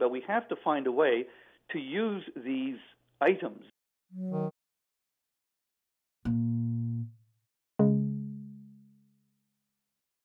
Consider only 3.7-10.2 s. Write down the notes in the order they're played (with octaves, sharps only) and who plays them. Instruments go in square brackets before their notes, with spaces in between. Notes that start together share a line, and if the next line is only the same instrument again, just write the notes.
[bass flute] F#3
[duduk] D#3
[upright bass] A#2
[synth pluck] C#3 G#3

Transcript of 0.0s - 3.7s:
But we have to find a way to use these items,